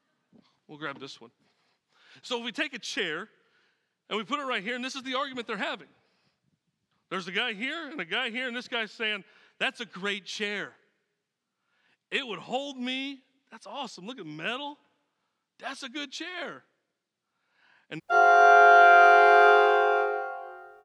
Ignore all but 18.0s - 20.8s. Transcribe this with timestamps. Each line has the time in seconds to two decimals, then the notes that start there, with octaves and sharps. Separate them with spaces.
18.11 F#4 G#4 C5 F5 G5